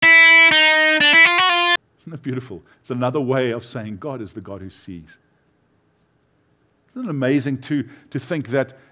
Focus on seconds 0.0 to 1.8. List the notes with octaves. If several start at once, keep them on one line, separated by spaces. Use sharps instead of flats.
E4
D#4
D4
E4
F4
F#4
F4